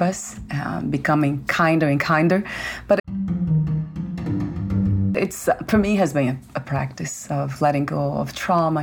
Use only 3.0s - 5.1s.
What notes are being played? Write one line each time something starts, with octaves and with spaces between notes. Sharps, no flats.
G3
F3
D#3
D#3
F3
F2
G2
F2
G2
G2
G2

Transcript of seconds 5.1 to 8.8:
it's for me has been a, a practice of letting go of trauma,